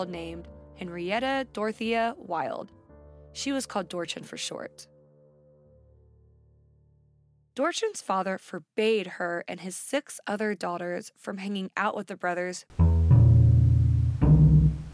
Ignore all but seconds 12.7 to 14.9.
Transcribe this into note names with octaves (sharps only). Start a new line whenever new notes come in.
E2
E2 A#2 C#3
G1 C2 D3 D#3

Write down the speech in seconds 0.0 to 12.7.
named Henrietta Dorothea Wild. She was called Dortchen for short. Dortchen's father forbade her and his six other daughters from hanging out with the brothers